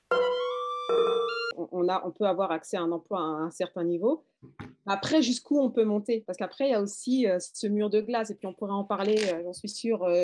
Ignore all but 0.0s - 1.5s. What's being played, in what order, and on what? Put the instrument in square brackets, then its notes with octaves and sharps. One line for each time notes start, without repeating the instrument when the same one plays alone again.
[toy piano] B4 [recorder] C6
[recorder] B5
C6
C#6
D6
[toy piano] A#4
A4
A#4
[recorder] F6